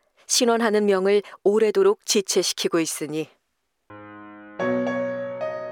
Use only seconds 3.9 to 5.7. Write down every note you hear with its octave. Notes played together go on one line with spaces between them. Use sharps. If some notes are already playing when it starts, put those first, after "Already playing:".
Already playing: G#2
B2 F#3 C#5
C#5
D#5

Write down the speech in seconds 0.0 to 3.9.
신원하는 명을 오래도록 지체시키고 있으니